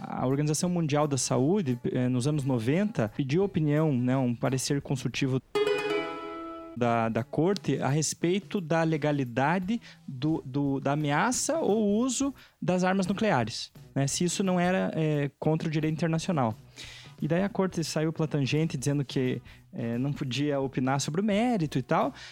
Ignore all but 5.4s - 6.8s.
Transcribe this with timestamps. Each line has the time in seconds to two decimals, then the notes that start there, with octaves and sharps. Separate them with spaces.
5.55 G#4
5.67 B4
5.78 G#4
5.90 E4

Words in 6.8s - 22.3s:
da, da corte a respeito da legalidade do, do- da ameaça ou uso das armas nucleares, né? Se isso não era eh, contra o direito internacional. E daí a corte saiu pela tangente dizendo que eh, não podia opinar sobre o mérito e tal.